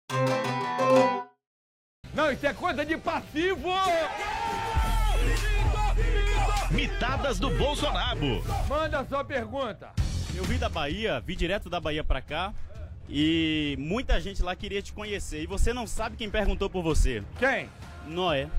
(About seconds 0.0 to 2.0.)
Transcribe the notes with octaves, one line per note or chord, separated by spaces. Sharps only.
C3 C4 C5
E3 A3 C4 C5
C3 B3 B4
E3 A3
C3 C4 C5
A4
G3 B3 B4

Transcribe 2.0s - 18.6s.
Não, isso é coisa de passivo! Mitadas do Bolsonaro. Manda a sua pergunta. Eu vim da Bahia, vim direto da Bahia pra cá e muita gente lá queria te conhecer. E você não sabe quem perguntou por você. Quem? Noé.